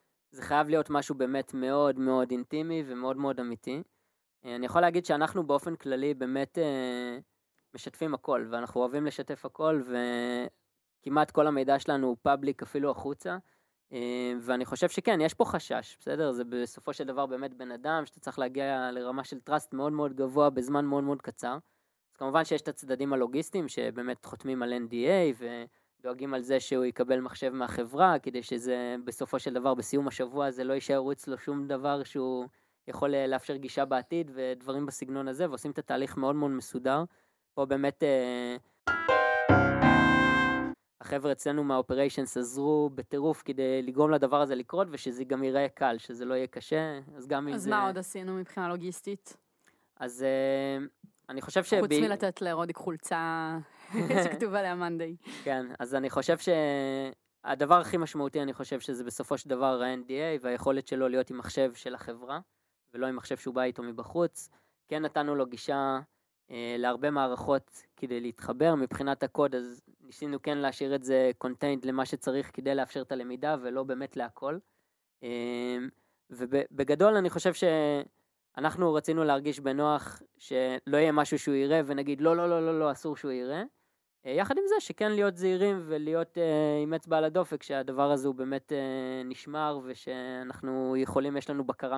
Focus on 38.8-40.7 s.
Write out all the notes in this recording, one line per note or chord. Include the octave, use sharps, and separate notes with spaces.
E4 F6
B4 C5 D#5 F#5 G5
C2 G2 C#5 F5
D#2 C4 D4 E4 C5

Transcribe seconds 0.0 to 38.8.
זה חייב להיות משהו באמת מאוד מאוד אינטימי ומאוד מאוד אמיתי. אה, אני יכול להגיד שאנחנו באופן כללי באמת אה, משתפים הכל, ואנחנו אוהבים לשתף הכל, וכמעט כל המידע שלנו הוא public אפילו החוצה. אה, ואני חושב שכן, יש פה חשש, בסדר? זה בסופו של דבר באמת בן אדם שאתה צריך להגיע לרמה של trust מאוד מאוד גבוה בזמן מאוד מאוד קצר. כמובן שיש את הצדדים הלוגיסטיים שבאמת חותמים על NDA ודואגים על זה שהוא יקבל מחשב מהחברה כדי שזה בסופו של דבר בסיום השבוע זה לא יישארו אצלו שום דבר שהוא יכול אה, לאפשר גישה בעתיד ודברים בסגנון הזה ועושים את התהליך מאוד מאוד מסודר. פה באמת אה,